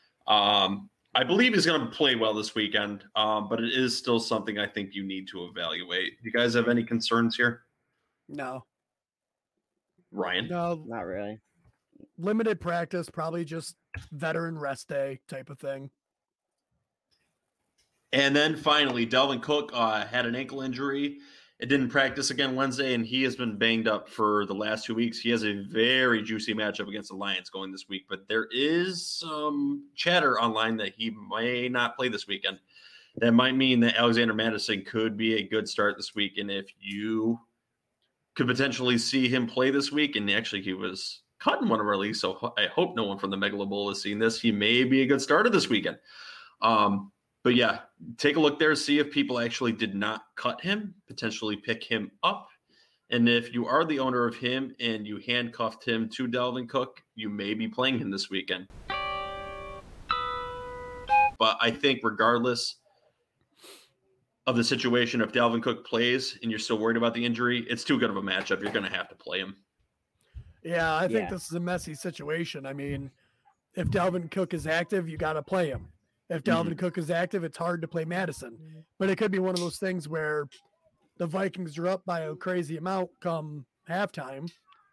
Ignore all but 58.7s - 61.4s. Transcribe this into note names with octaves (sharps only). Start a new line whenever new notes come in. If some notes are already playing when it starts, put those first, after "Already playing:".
G4 C#5 D5
B4 D#6 E6
C5 G#5